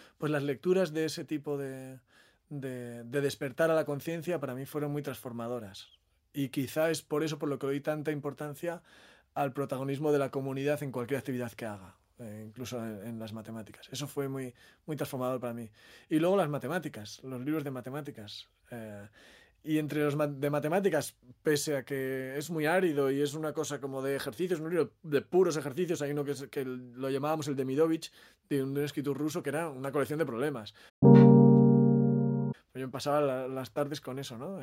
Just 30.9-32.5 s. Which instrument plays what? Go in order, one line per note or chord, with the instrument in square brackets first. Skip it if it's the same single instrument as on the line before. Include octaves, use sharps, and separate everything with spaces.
[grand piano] C#3 G3 A#3